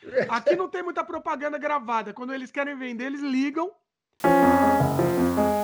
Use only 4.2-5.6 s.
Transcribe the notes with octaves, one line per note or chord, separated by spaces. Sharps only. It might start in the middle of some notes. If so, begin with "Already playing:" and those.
F3 C#4
F2
G#3
F#1
F3
F2
G#3